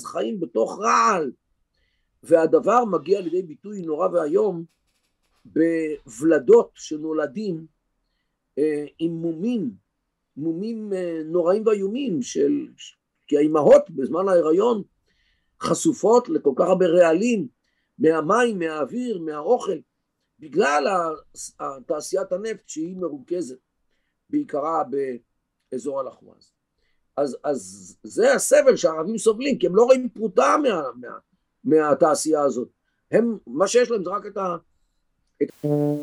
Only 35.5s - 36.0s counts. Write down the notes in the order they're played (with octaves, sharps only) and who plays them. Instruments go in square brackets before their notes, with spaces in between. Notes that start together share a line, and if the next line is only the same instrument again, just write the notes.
[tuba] D3